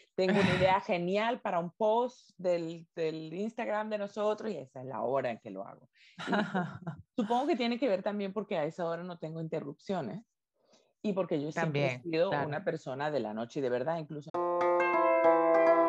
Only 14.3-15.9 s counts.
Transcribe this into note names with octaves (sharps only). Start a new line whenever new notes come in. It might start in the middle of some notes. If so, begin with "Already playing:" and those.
F3
F3
C5
E4
E3
G4
E4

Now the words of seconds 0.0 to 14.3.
Tengo una idea genial para un post del, del Instagram de nosotros y esa es la hora en que lo hago. supongo que tiene que ver también porque a esa hora no tengo interrupciones y porque yo siempre he sido una persona de la noche y de verdad, incluso